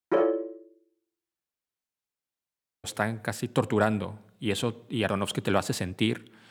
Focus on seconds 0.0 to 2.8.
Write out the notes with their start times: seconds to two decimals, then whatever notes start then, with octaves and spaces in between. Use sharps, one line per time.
0.12 E4 F4 G4 A4 C#5 D5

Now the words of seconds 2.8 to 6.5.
están casi torturando y eso y Aronofsky te lo hace sentir